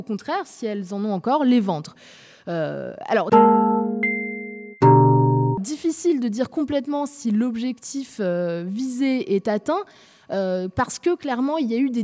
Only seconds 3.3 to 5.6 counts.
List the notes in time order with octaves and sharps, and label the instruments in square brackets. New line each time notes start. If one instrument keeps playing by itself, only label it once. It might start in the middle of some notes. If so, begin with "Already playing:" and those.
[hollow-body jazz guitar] G#3 A#3 [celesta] A#4 A5 E6
[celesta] C7
[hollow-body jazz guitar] B2 D3 [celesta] G4 A#5